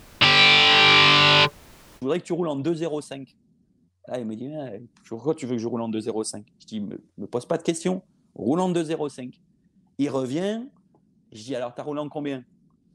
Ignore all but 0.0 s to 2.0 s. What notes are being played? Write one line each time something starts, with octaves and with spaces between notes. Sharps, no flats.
D3 G4